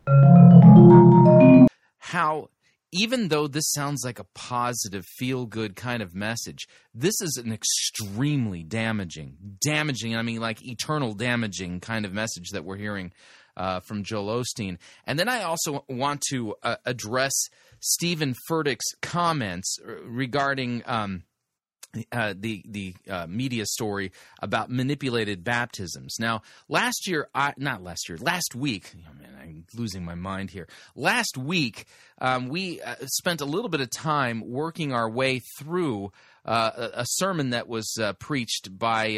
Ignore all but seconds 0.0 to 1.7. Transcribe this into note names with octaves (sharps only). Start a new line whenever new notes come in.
C#3
F3
C3
E3
G#3
F4
A#5
A#5
D#5
C4
B3